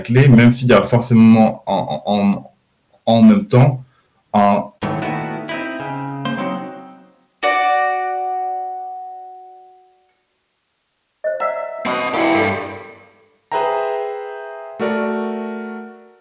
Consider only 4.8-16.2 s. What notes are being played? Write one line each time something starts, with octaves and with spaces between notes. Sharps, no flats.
G#2 B2 D#3 E3 F#3 A3
A#2 D#3 A3 B3 E4 F#4
C4 D#4 E4
C#3
A#3 C5 C6
F#3 C4 D#4 F#4
F#4 D5
C5 D#5
D5 E5 F#5 A#5
B2 C4 D#5
E2 E4 G4 A#4 F5 B5
G2 G3 A4 A#4
G#4 B4 C5 E5 G5 A#5
A3 F#4 A#4 D5 F#5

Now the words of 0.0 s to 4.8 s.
clé, même s'il y a forcément en, en, en même temps un,